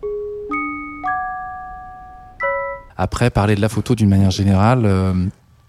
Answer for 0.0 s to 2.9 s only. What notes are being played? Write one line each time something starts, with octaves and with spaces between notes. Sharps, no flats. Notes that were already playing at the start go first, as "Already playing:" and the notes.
G#4
D4 D#6 C#7
F#5 D6 G#6
C#5 B5 E6 B6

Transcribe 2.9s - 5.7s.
Après, parler de la photo d'une manière générale, euh,